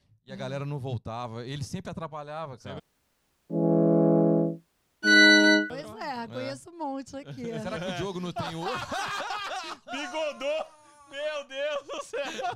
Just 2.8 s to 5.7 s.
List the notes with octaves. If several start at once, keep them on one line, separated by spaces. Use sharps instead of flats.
E3 G#3 C#4
G#3 D#4 F#6 B6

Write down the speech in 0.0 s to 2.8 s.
e a galera não voltava. Ele sempre atrapalhava, cara.